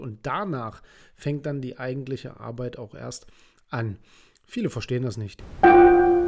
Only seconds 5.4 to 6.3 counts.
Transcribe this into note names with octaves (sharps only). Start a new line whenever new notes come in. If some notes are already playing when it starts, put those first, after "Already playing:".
F4 F#5 G5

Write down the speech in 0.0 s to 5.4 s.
Und danach fängt dann die eigentliche Arbeit auch erst an. Viele verstehen das nicht.